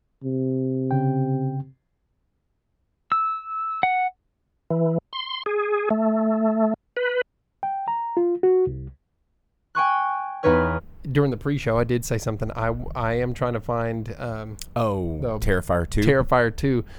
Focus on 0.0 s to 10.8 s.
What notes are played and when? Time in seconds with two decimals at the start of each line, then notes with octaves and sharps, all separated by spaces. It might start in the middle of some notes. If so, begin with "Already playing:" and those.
0.24 C3
0.91 C#3 G5
3.12 E6
3.83 F#5
4.70 E3
5.13 C6
5.46 G#4
5.90 A3
6.97 B4
7.63 G5
7.88 A#5
8.17 F4
8.43 F#4
8.67 C2
9.75 G5 G#5 C#6 F#6
10.43 E2 B3 D#4 B4 C#5 F6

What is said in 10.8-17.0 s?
during the pre-show, I did say something. I I am trying to find um, Oh, The Terrifier two. Terrifier two.